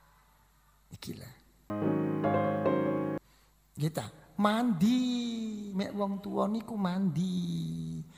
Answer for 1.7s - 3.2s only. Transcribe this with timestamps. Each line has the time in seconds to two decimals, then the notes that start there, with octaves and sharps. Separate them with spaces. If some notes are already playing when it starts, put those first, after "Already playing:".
Already playing: G#2 C5 D#5
1.82 D#3 F#3 C#4
2.24 G#2 C#5 F5
2.34 C5
2.44 C#5
2.65 D#3 F#3 C#4 C5
2.86 C#5